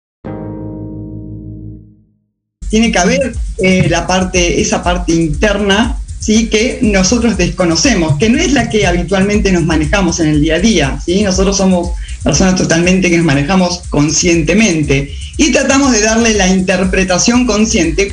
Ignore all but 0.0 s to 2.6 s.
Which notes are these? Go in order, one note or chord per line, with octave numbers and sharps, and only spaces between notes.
A1 G#2 D#3